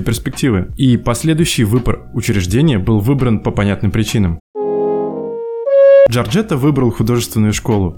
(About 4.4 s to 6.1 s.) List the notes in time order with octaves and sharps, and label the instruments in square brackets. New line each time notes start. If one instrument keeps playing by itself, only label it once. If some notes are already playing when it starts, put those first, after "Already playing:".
[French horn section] G2 E3 G#3 C4 G#4
A#4
C#5